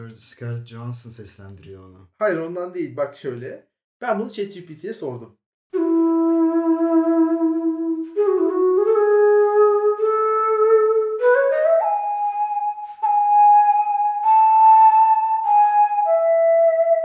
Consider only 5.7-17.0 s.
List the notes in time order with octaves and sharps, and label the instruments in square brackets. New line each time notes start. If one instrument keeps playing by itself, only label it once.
[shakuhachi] F#4
E4
G#4
F#4
E4
F#4
G#4
A4
G#4
A4
B4
C#5
D#5
E5
A5
G#5
A5
G#5
A5
G#5
E5